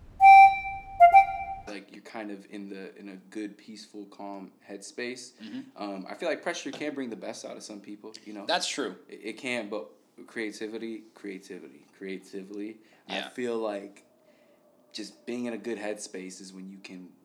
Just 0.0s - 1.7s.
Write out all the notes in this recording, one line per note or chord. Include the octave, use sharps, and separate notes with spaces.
G5
F5
G5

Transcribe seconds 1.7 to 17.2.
like you're kind of in the in a good, peaceful, calm headspace. Mm-hmm. Um, I feel like pressure can bring the best out of some people. You know, That's true. it, it can, but creativity, creativity, creatively. Yeah. I feel like just being in a good headspace is when you can